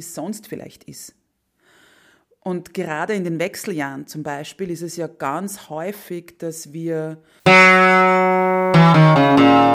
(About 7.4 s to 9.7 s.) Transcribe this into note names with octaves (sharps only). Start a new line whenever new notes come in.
F#3
E3
D#3
C#3
A#2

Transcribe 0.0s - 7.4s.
sonst vielleicht ist. Und gerade in den Wechseljahren zum Beispiel ist es ja ganz häufig, dass wir